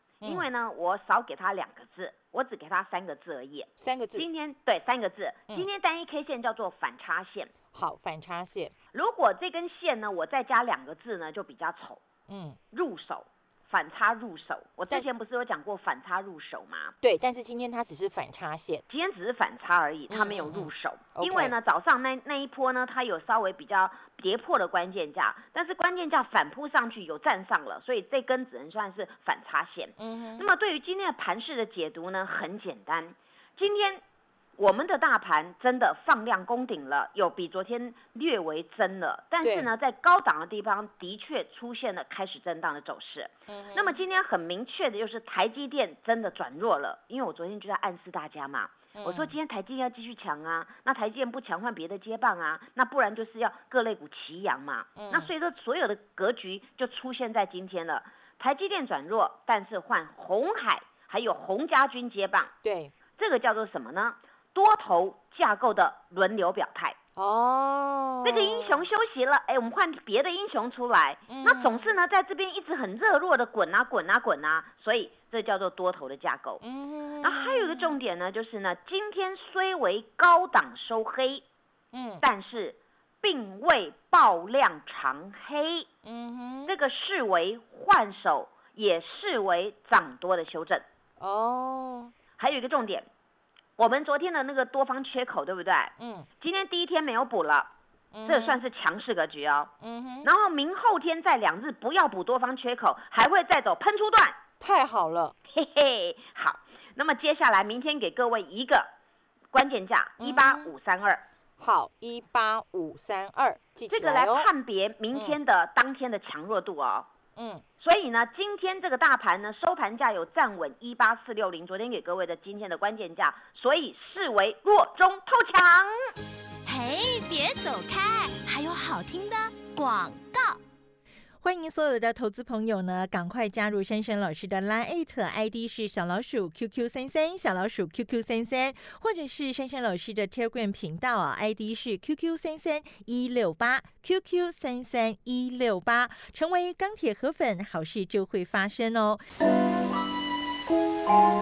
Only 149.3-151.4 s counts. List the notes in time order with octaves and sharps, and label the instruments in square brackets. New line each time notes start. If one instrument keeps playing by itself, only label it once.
[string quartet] G3 B3 F4 [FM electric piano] D4 [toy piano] E4 E5
[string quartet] B5 [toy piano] D6 E6
[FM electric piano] E4 [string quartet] G#4
[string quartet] G3 G#3 F4 [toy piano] G#5 C6